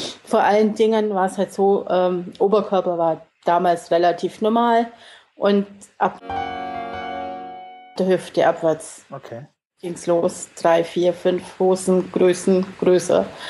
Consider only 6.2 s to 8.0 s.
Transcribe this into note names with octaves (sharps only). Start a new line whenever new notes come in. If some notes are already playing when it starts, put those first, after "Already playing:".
Already playing: A#2 F#3 A#3 C#4
G5
F#5
F5
F#5